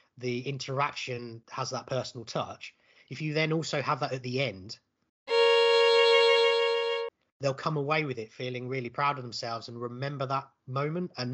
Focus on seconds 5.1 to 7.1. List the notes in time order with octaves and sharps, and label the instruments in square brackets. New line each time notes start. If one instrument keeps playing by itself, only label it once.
[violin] A#4 C#5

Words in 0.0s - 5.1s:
the interaction has that personal touch. If you then also have that at the end,